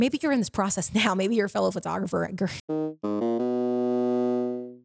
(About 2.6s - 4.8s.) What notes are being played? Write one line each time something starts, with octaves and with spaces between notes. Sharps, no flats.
D#3
G#2
A#2
B2